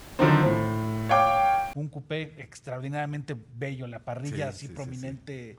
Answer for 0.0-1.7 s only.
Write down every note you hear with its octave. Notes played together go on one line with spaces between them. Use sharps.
D3 D#3 F3 F#3 C4
A2
C#5 F5 G5 D6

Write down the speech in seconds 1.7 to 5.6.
Un coupé extraordinariamente bello, la parrilla sí, así sí, prominente.